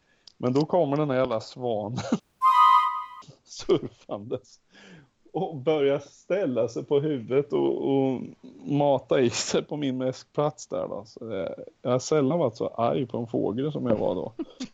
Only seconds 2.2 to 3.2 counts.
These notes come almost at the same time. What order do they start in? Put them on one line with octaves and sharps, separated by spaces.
C6 D#6 B5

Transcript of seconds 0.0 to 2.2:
Men då kommer den här jävla svanen